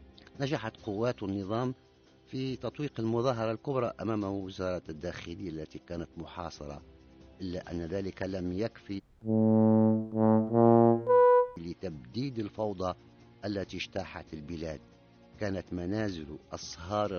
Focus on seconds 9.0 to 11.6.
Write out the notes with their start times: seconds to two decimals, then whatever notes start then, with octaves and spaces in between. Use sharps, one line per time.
9.24 A2
10.14 A2
10.50 A#2
11.08 B4